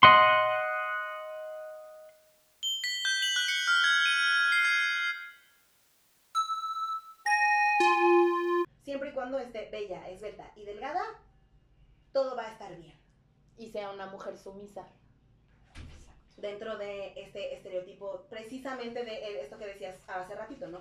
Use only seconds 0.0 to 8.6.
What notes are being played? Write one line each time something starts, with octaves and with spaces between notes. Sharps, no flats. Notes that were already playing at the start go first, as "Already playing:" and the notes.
D#5 F#5 C6
G7
B6
G6
F#7
F#6
C#7
F6
G#6
D#7
C7
G#6
E6
G#5 A#6
F4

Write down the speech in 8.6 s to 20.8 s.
siempre y cuando esté bella, esbelta y delgada, todo va a estar bien. Y sea una mujer sumisa. dentro de este estereotipo, precisamente de eh, esto que decías hace ratito, ¿no?